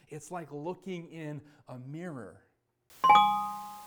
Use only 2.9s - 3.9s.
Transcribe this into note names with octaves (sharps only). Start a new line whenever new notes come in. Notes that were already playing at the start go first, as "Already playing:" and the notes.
C6
G#5
D#6